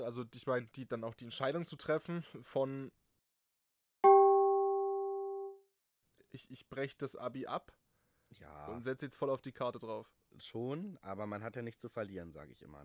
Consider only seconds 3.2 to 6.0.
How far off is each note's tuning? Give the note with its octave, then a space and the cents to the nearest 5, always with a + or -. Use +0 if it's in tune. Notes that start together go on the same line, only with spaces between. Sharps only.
G4 +0 G5 +0 C#6 -25